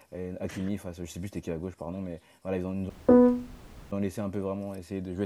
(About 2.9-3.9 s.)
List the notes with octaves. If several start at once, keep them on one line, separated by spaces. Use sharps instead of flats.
B3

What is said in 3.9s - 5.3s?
ont laissé un peu vraiment essayer de jouer.